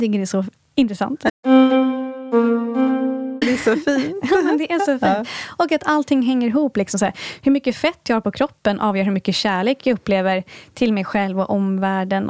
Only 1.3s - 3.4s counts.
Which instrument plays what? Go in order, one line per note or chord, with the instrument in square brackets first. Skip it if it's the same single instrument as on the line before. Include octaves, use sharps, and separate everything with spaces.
[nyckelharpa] C4
A#3
C4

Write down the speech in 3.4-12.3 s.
det är så fint. Ja, det är så fint. Ja. Och att allting hänger ihop. Liksom så här. Hur mycket fett jag har på kroppen avgör hur mycket kärlek jag upplever till mig själv och omvärlden.